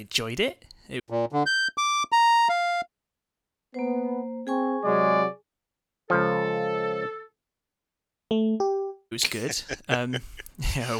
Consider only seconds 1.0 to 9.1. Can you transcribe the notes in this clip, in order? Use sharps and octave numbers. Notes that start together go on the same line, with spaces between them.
A#2
D3
G6
D6
A#5
F5
A#3 B3 C5
C4 G#4 G#5 C#6
C3 F#3 G#3 D5
C#2 F3 A4
A3
G4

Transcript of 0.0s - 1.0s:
enjoyed it. It